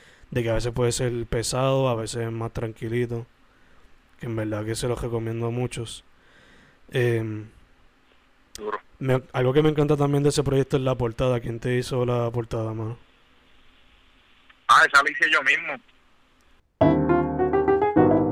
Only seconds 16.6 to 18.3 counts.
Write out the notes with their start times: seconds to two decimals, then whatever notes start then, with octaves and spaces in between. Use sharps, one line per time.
16.81 D#2 D3 G3 C4 E4
17.09 F4
17.39 F#4
17.53 G4
17.68 G4
17.82 G#4
17.96 A#1 G#2 D#3 G3 B3 F#4
18.11 E4